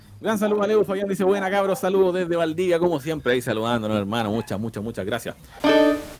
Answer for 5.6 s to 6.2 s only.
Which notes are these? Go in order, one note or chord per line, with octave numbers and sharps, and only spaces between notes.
D4 D#4 A4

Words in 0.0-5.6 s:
Gran saludo a Leo Fabián, dice buena cabros, saludos desde Valdivia, como siempre, ahí saludándonos, hermano, muchas, muchas, muchas gracias.